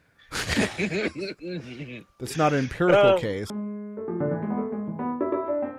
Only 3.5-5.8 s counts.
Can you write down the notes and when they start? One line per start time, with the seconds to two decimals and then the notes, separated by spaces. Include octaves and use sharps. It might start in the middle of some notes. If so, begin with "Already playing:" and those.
Already playing: G#3
3.97 A3
4.08 F3
4.20 D3
4.31 E3
4.42 G#3
4.50 B3
4.57 A3
4.72 G#3
4.87 E3
4.99 B3
5.21 E4
5.32 E4
5.48 D4
5.62 C4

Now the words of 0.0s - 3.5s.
That's not an empirical um, case.